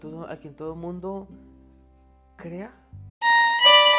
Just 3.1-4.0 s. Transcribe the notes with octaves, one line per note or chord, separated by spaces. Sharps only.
A#5
D5 B5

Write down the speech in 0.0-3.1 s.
todo, a quien todo el mundo crea